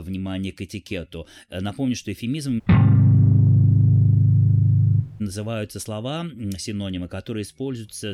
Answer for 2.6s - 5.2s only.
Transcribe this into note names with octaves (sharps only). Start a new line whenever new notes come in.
G#2 C3 D#3 G3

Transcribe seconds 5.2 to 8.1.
называются слова, синонимы, которые используются